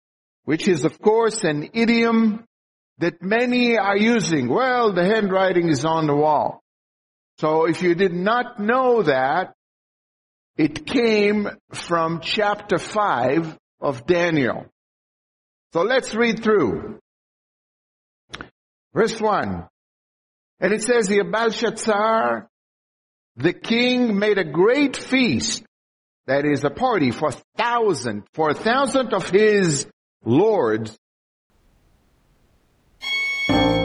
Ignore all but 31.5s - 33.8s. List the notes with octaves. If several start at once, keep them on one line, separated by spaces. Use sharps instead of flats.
C#6
A1 C4 D4 A#4